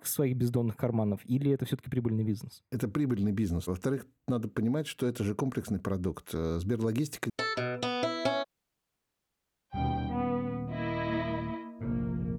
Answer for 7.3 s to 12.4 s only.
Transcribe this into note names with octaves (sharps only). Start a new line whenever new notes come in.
A4
B2
B3
E4
C#4
D#1 D#2 B2 G3 C#4 G5
B3
A#3 E4 D#5
F1 A#1 F2 G#2 A#3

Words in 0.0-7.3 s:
из своих бездонных карманов, или это все-таки прибыльный бизнес? Это прибыльный бизнес. Во-вторых, надо понимать, что это же комплексный продукт. Сберлогистика